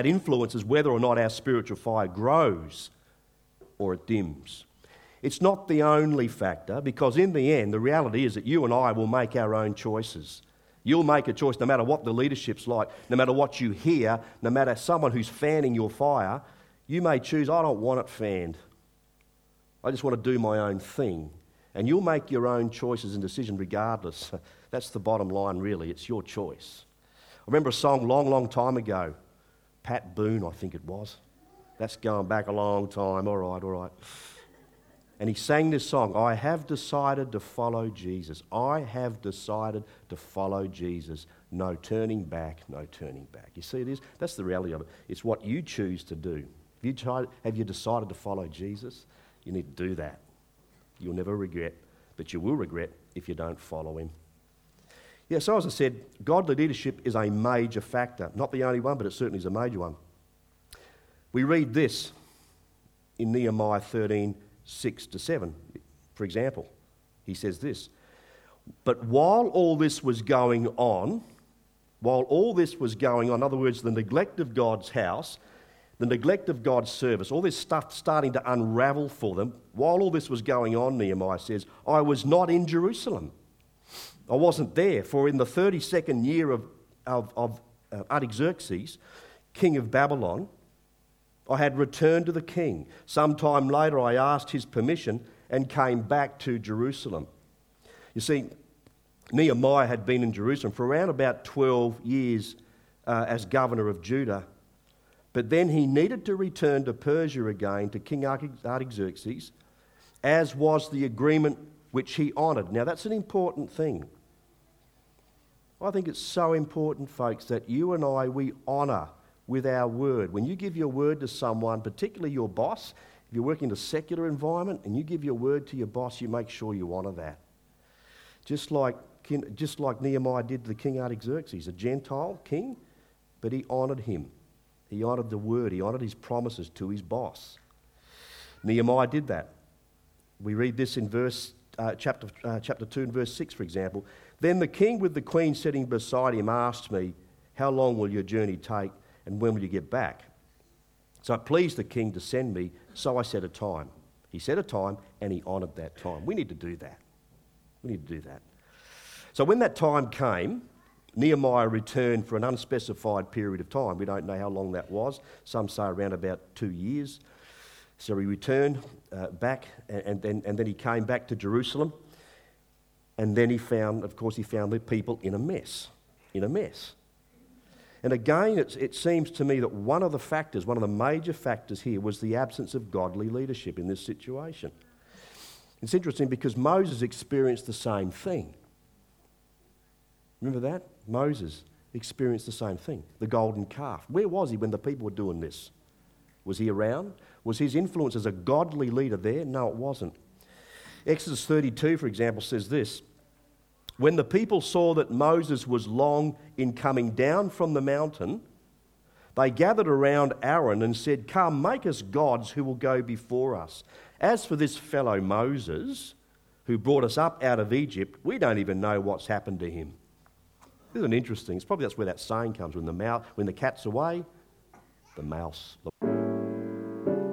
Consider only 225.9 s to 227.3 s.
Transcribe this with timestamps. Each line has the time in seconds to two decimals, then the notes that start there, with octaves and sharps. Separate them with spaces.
226.02 A2 G3 A#3 C#4 E4
227.05 C#3 G3 D4 F4